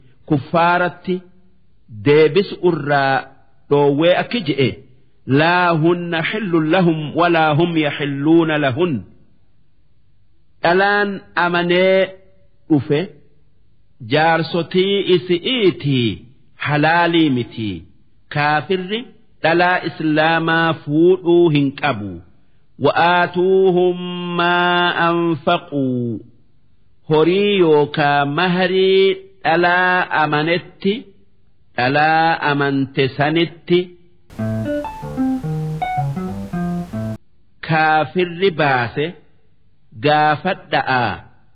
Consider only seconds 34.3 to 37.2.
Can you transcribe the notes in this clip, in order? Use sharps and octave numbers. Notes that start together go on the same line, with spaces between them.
A2
D4
A5
D2
C4
D#3
F#5
C#3
F#3
G2
F3
A2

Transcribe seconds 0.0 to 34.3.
kuffaaratti deebisu irraa dhoowwee akki je'e laa hunna xillun lahum walaa hum yaxilluuna lahun. Dhalaan amanee dhufe jaarsotii isi'iitii halaalii mitii kaafirri dhalaa islaamaa fuudhuu hin qabu. Wa'aatuuhum maa anfaquu. Horii yookaa maharii dhalaa amanetti dhalaa amante sanitti